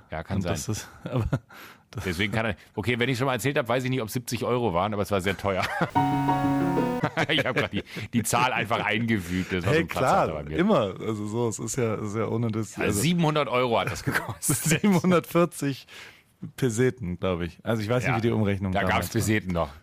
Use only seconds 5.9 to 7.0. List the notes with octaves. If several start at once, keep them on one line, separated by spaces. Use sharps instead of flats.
C#3 F#5 A#5
C#3
C#4 F#5 A#5
C#3
F3
B3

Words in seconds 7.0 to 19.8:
ich habe gerade die, die Zahl einfach eingefügt. Das war so hey, ein Platzhalter klar, bei mir. immer. Also so, es ist ja, es ist ja ohne das. Also 700 Euro hat das gekostet. 740 Peseten, glaube ich. Also ich weiß Ja, nicht, wie die Umrechnung Da gab es Peseten noch.